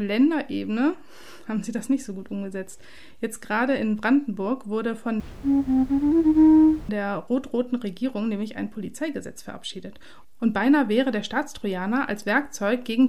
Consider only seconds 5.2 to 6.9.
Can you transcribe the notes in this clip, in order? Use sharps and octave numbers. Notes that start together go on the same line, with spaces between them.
C#4
C4
C#4
D4
E4
D#4
D#4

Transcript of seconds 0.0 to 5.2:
Länderebene haben sie das nicht so gut umgesetzt. Jetzt gerade in Brandenburg wurde von